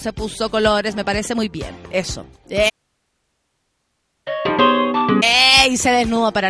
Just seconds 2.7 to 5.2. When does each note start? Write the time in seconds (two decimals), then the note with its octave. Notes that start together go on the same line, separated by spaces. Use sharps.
4.27 C#5 D#5
4.45 F3 G3 D#4 G4
4.59 B3 G#4 C5 C#5 C6
4.94 A5 D6
5.08 G3 G#3 B3 C#4